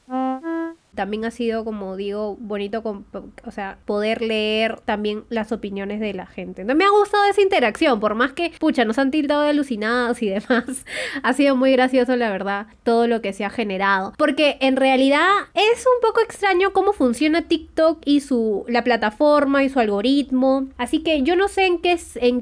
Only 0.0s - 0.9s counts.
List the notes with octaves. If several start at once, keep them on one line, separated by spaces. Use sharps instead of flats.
C4
E4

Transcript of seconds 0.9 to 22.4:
también ha sido, como digo, bonito, con- o sea, poder leer también las opiniones de la gente. No me ha gustado esa interacción, por más que, pucha, nos han tildado de alucinados y demás. ha sido muy gracioso, la verdad, todo lo que se ha generado. Porque en realidad es un poco extraño cómo funciona TikTok y su la plataforma y su algoritmo. Así que yo no sé en qué en